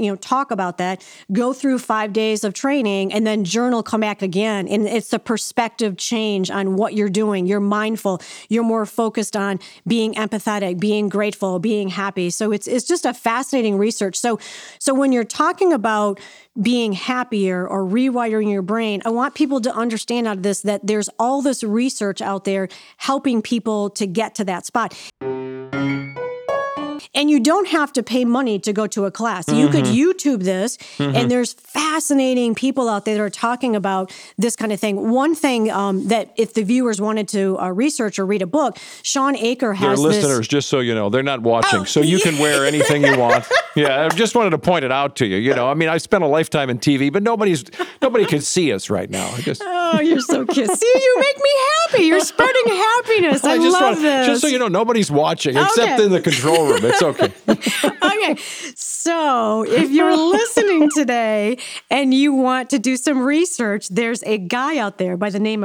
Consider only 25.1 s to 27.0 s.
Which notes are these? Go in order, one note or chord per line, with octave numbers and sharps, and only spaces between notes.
C3
C#3
C#7
B4
C#5
D4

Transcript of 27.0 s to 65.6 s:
And you don't have to pay money to go to a class. You could YouTube this, and there's fascinating people out there that are talking about this kind of thing. One thing um, that if the viewers wanted to uh, research or read a book, Shawn Achor has listeners, this. just so you know, they're not watching, Oh, so you can wear anything you want. Yeah, I just wanted to point it out to you. You know, I mean, I spent a lifetime in TV, but nobody's nobody can see us right now. I just, Oh, you're so cute. See, you make me happy. You're spreading happiness. I, just love want- this. just so you know, nobody's watching except Okay. in the control room. It's okay. okay. So, if you're listening today and you want to do some research, there's a guy out there by the name